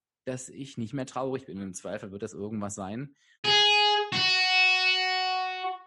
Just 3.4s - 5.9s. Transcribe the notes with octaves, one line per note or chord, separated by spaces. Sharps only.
G#4
F#4